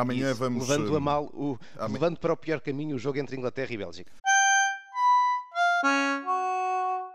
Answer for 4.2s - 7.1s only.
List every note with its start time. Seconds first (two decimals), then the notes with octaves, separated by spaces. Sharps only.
4.26 G5
4.95 B5
5.54 F5
5.83 C#4
6.25 F#4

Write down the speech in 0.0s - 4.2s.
Amanhã isso, vamos levando a eh, mal, o, levando para o pior caminho o jogo entre Inglaterra e Bélgica.